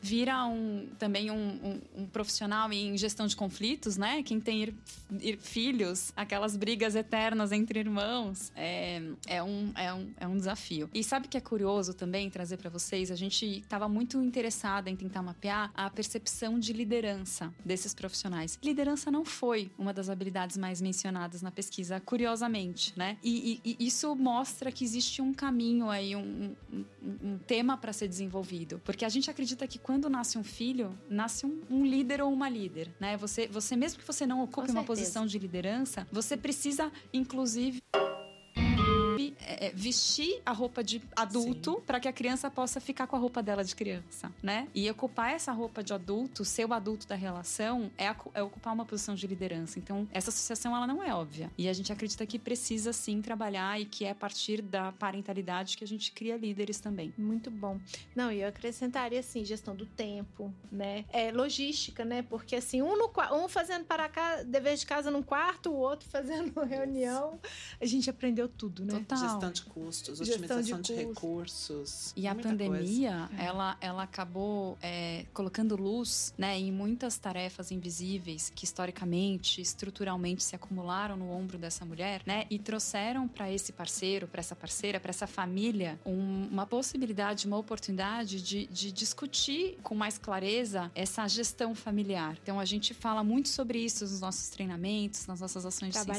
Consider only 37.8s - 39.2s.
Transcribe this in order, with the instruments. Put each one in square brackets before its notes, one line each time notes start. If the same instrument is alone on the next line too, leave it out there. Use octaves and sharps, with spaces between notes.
[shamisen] D#3 G3 C#5 [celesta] F7
[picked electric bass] A#1 E2 G2 [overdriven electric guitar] A#3 B3
[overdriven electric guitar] G#3 [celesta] A4 D#6 G7